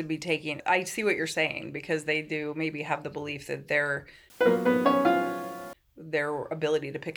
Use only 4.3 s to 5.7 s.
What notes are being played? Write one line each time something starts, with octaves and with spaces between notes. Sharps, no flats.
B4
F#3 A#3 B3 F4 A#4
B3 B4
C#4 C#5
F4 F5